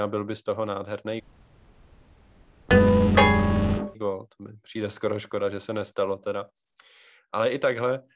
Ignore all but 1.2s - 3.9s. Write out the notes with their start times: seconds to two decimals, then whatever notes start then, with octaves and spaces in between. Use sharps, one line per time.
2.71 D#1 F#2 G#3 B3
3.17 G3 G#4 C#5